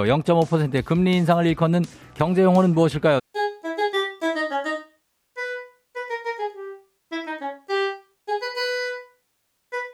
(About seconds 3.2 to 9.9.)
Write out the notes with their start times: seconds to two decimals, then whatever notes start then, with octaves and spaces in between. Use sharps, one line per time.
3.35 G#4
3.64 E4
3.78 G#4
3.93 G4
4.22 E4
4.36 D#4
4.51 C#4
4.65 D#4
5.37 B4
5.96 B4
6.10 A#4
6.25 A#4
6.39 G#4
6.54 G4
7.12 E4
7.27 D#4
7.41 C#4
7.69 G4
8.28 G#4
8.42 B4
8.56 B4
9.73 B4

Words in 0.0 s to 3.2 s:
0.5%의 금리 인상을 일컫는 경제 용어는 무엇일까요?